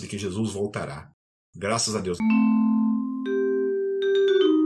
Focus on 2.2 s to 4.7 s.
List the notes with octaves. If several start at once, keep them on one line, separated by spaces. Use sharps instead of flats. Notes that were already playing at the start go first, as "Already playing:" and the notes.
Already playing: A3
C4
G4
G4
G4
F#4
D#4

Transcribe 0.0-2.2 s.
de que Jesus voltará. Graças a Deus